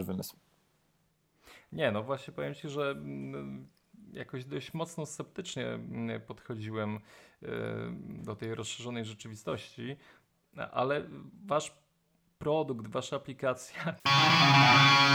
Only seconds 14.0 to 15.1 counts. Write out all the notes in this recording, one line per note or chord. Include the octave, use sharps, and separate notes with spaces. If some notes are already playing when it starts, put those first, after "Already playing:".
C#3
D#3
E3
C#3
C#3
B2
C#3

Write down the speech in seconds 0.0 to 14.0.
wymysł. Nie, no właśnie powiem Ci, że mm, jakoś dość mocno sceptycznie mm, podchodziłem e, do tej rozszerzonej rzeczywistości, ale wasz produkt, wasza aplikacja,